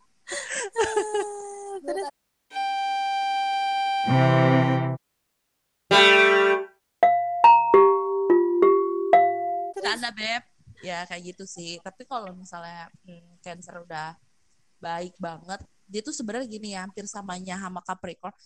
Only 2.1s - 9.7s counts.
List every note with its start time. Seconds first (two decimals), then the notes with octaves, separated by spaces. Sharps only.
2.52 G5
4.07 C3 E3
5.91 G3 A3
7.03 F5
7.44 A#5
7.74 G4
8.30 F4
8.62 G4
9.13 F5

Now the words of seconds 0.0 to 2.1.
Terus.